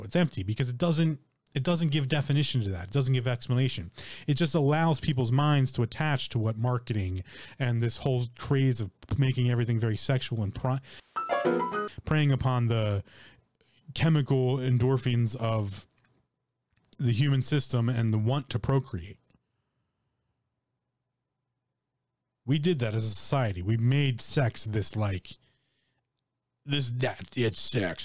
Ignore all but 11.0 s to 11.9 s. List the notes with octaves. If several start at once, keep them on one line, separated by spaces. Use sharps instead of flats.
E6
C#5 D5 F5
F3 A#3 B3 F4 G#4
B5
G#3 D#6 F#6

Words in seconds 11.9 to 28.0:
preying upon the chemical endorphins of the human system and the want to procreate. We did that as a society. We made sex this like this that it's sex.